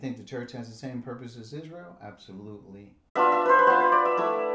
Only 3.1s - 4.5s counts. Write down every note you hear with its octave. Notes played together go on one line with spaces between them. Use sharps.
B3 D4 F4 E5
E5
B4 C5
B4
B3 F4 C5
B4
D5
E5
A3 E4 E5